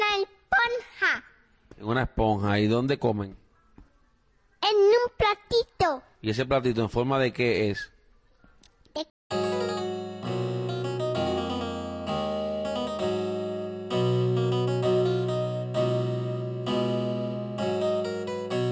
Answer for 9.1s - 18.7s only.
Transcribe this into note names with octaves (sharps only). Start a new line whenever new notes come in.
G#2 F#3 G#4
C#5
B4
A#4
G#4
F#4
B1 A#2 F#3
F4
C#4
D#4
F2 D#3 G#3 F4
F#4
A#3
B3
A#3
D#2 D#3 G#3
C#4
B3
D#4
G#2 F#3 D#4
B1 B2 F#3 B3
A#3
B3
C#4
B1 B2 F#3 D#4
F4
D#4
C#2 B2 F#3 D#4
C#2 B2 G#3 B3
G#2 F#3 C#4
D#4
A#4
B4
B2 F#3 C#5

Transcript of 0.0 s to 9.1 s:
la esponja. En una esponja. ¿Y dónde comen? En un platito ¿Y ese platito en forma de qué es? de